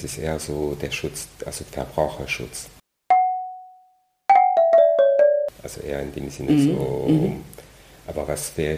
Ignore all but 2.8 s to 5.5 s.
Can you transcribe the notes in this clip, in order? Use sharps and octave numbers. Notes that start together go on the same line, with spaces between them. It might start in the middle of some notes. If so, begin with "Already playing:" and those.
F#5
G5
F#5
E5
E5
D5
C#5
D5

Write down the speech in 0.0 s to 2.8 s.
ist eher so der Schutz, also Verbraucherschutz.